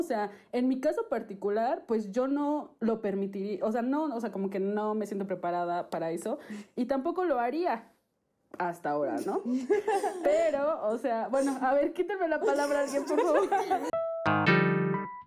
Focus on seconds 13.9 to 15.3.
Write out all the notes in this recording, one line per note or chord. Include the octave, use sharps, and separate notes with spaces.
E5
G#2 D#3
D3 F3 G3 D#4 G4 A4
B5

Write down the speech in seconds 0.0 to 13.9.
O sea, en mi caso particular, pues yo no lo permitiría, o sea, no, o sea, como que no me siento preparada para eso y tampoco lo haría. Hasta ahora, ¿no? Pero, o sea, bueno, a ver, quítame la palabra alguien, por favor.